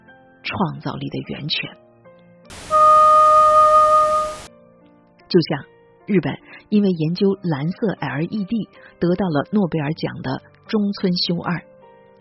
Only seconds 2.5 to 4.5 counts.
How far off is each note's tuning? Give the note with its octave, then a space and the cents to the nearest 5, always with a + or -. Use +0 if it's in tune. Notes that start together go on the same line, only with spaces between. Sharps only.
D#5 -20